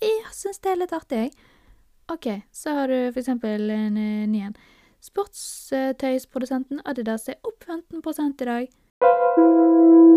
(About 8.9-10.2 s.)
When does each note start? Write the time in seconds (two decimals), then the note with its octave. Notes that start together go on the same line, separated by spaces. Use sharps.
9.02 B4 C5 F5
9.37 E4